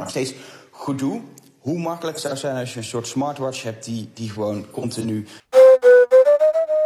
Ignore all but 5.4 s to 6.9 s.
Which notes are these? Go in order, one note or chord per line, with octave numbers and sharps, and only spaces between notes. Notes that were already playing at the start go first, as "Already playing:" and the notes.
C5
B4
C5
D5
D#5
E5
D#5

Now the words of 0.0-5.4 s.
Maar steeds gedoe. Hoe makkelijk zou het zijn als je een soort smartwatch hebt die, die gewoon continu